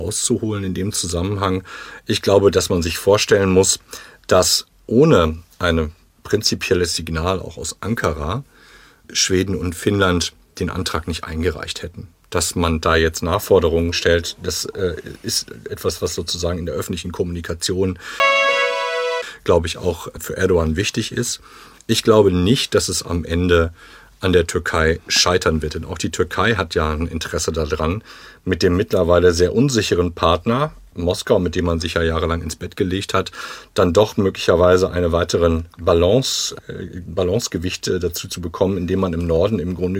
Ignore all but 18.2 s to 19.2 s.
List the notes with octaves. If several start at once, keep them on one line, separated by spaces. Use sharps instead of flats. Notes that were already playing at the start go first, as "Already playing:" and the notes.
Already playing: C#5 E5
E5
B4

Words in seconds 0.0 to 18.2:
rauszuholen in dem Zusammenhang. Ich glaube, dass man sich vorstellen muss, dass ohne ein prinzipielles Signal auch aus Ankara Schweden und Finnland den Antrag nicht eingereicht hätten. Dass man da jetzt Nachforderungen stellt, das äh, ist etwas, was sozusagen in der öffentlichen Kommunikation,